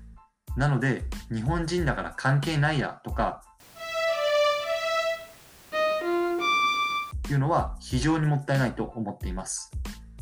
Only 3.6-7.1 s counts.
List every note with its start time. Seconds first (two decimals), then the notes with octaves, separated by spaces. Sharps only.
3.74 E5
4.05 D5
4.58 E5
5.73 D#5
6.04 F4
6.41 D6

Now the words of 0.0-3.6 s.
なので、日本人だから関係ないやとか